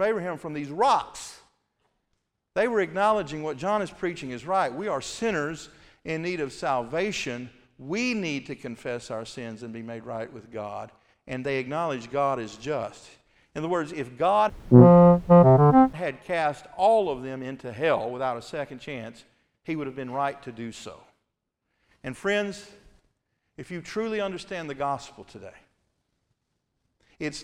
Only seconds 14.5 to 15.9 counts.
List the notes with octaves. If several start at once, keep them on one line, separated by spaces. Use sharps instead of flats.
B2 F3
F3
C3
D3
C4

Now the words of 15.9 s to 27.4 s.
had cast all of them into hell without a second chance, he would have been right to do so. And friends, if you truly understand the gospel today, it's